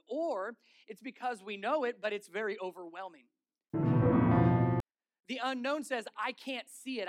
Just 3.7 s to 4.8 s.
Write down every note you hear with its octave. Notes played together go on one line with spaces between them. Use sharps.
D3 E3
B2
A2 B3
F2 B4
F2
A2 B3
B2 F3
B2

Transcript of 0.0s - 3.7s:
Or it's because we know it, but it's very overwhelming.